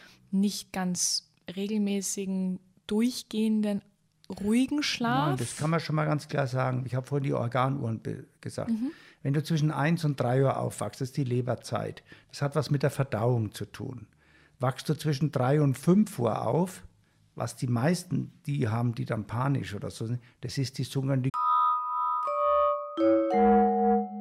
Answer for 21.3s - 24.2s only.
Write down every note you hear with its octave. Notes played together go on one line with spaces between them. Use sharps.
B5 D#6 E6
D5 C#6 D#6
E4 C#5
G#3 A#4 F#5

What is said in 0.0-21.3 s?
nicht ganz regelmäßigen, durchgehenden, ruhigen Schlaf. Nein, das kann man schon mal ganz klar sagen. Ich habe vorhin die Organuhren gesagt. Mhm. Wenn du zwischen 1 und 3 Uhr aufwachst, das ist die Leberzeit. Das hat was mit der Verdauung zu tun. Wachst du zwischen 3 und 5 Uhr auf, was die meisten, die haben, die dann panisch oder so sind, das ist die sogenannte